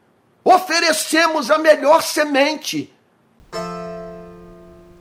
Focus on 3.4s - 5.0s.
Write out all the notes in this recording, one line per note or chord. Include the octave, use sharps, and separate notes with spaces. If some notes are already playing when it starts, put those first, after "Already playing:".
F3 A4 E5